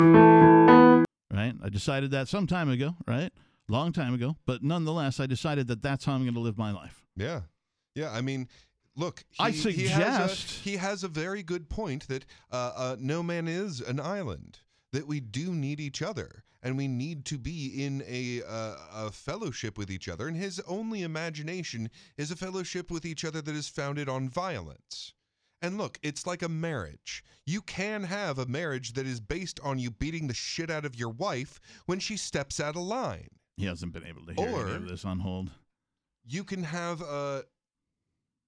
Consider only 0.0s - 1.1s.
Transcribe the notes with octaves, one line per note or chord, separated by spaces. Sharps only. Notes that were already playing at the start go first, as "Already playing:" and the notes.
Already playing: E3
A3
E3
B3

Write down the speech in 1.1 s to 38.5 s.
right? I decided that some time ago, right? Long time ago, but nonetheless I decided that that's how I'm going to live my life. Yeah, yeah. I mean, look. He, I he has, suggest- a, he has a very good point that uh, uh, no man is an island. That we do need each other, and we need to be in a, uh, a fellowship with each other. And his only imagination is a fellowship with each other that is founded on violence. And look, it's like a marriage. You can have a marriage that is based on you beating the shit out of your wife when she steps out of line. He hasn't been able to hear Or- any of this on hold. You can have a